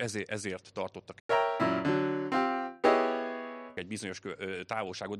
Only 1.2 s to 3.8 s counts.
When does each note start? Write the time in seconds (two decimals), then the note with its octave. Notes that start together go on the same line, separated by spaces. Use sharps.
1.29 A#4 C#5 E5 G5 A#5
1.60 F#2 A#2 E4
1.85 D3 F#3
2.32 C4 F4 G4
2.84 B3 E4 G4 G#4 C#5 D#5